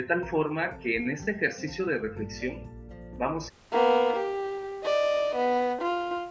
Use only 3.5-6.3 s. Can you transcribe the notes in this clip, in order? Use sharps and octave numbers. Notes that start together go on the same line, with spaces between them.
A#3 B3
G4
D5 D#5
B3
F4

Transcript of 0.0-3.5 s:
tal forma que en este ejercicio de reflexión vamos